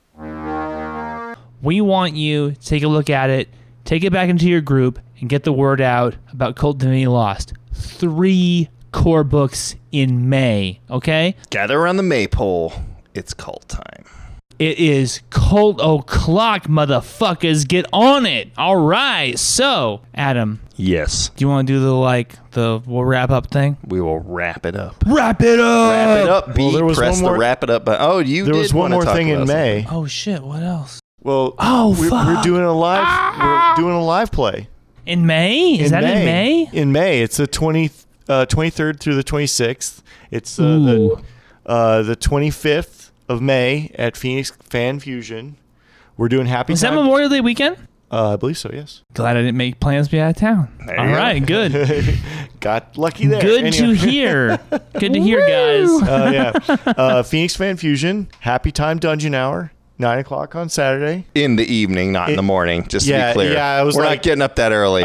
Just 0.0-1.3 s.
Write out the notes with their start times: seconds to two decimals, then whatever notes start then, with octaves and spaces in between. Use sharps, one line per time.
0.16 D#2
0.43 D#3
0.68 D#2
0.94 A#3